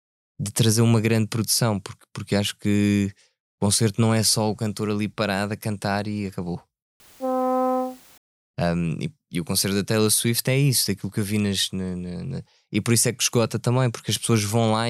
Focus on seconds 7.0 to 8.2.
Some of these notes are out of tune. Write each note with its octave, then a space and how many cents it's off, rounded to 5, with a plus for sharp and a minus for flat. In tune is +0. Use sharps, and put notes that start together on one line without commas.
C4 -35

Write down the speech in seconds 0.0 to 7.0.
de trazer uma grande produção, porque, porque acho que o concerto não é só o cantor ali parado a cantar e acabou.